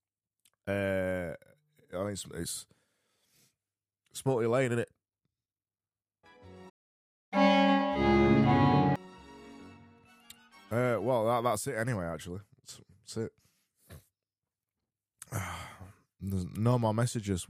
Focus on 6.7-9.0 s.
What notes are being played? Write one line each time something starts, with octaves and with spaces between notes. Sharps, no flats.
G3 C#4
C#2 A2 C#3 G#4
F#2 D3 B3 C#4